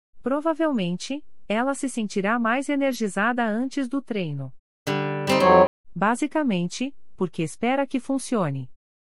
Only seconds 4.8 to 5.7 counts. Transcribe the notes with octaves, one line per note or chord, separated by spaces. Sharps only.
D3 G3
G3 C4 D#4
F2 F#3 C4 C#5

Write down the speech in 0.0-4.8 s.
Provavelmente, ela se sentirá mais energizada antes do treino.